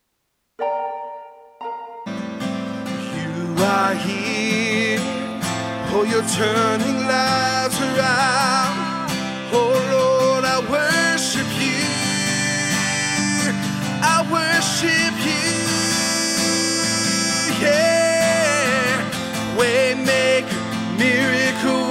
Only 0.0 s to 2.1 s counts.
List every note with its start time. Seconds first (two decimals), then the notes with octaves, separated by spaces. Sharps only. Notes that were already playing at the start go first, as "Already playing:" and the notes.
0.59 A#4 D5 G5 A#5
1.61 A#4 F5 A#5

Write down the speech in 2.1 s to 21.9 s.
You are here. Oh, you're turning lives around. Oh, Lord, I worship you. I worship you. Yeah. Waymaker, miracle